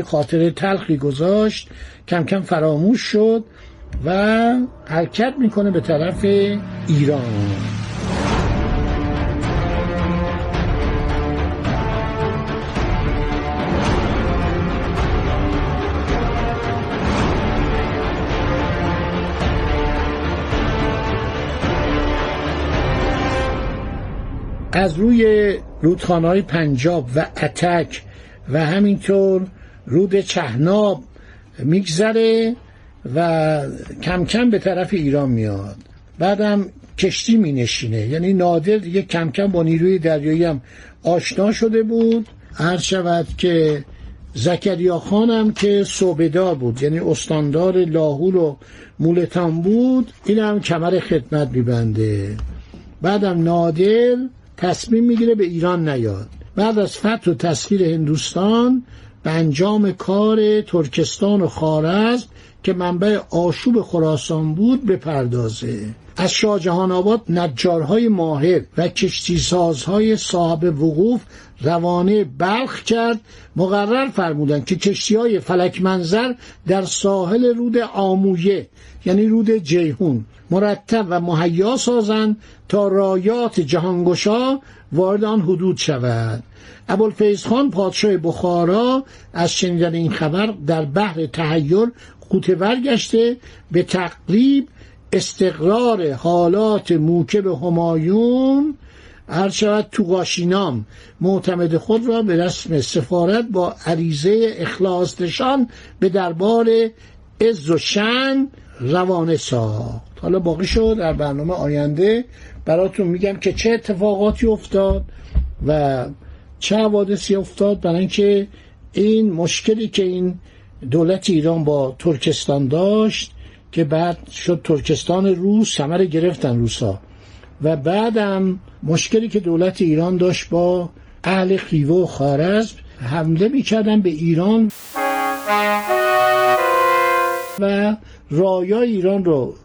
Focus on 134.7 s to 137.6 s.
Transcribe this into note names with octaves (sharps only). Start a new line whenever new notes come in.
C#4 D#4 G#4 C#5 G5
G#3
F#4 D#5
F4 B4 C5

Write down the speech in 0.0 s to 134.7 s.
خاطره تلخی گذاشت کم کم فراموش شد و حرکت می‌کنه به طرف ایران. از روی رودخانه های پنجاب و اتک و همینطور رود چهناب میگذره و کم کم به طرف ایران میاد. بعدم کشتی می نشینه یعنی نادر دیگه کم کم با نیروی دریایی هم آشنا شده بود. هر شود که زکریا خانم که صوبدار بود یعنی استاندار لاهور و مولتان بود این هم کمر خدمت میبنده. بعدم نادر تصمیم می‌گیره به ایران نیاد. بعد از فتح و تسخیر هندوستان به انجام کار ترکستان و خارزم که منبع آشوب خراسان بود بپردازه. از شاه جهان آباد نجارهای ماهر و کشتی سازهای صاحب وقوف روانه بلخ کرد. مقرر فرمودند که کشتی های فلک منظر در ساحل رود آمویه یعنی رود جیهون مرتب و مهیا سازند تا رایات جهانگشا وارد آن حدود شود. ابوالفیض خان پادشاه بخارا از شنیدن این خبر در بحر تحیر قوتور گشته به تقریب استقرار حالات موکب همایون هر شود تو قاشینام معتمد خود را به رسم سفارت با عریضه اخلاص نشان به دربار عز و شن روانه ساخت. حالا باقی شد در برنامه آینده. براتون میگم که چه اتفاقاتی افتاد و چه حوادثی افتاد برای اینکه این مشکلی که این دولت ایران با ترکستان داشت که بعد شد ترکستان روس ثمر گرفتن روسا و بعدم مشکلی که دولت ایران داشت با اهل خیوه و خارزم حمله می‌کردن به ایران